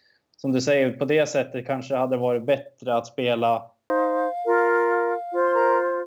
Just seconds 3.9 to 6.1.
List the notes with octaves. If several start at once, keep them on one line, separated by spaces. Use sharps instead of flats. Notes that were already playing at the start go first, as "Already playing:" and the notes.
Already playing: D#4 C5 F5
F4 A#4
F4 C5
C6
A#4 A#5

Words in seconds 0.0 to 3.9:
som du säger, på det sättet kanske det hade varit bättre att spela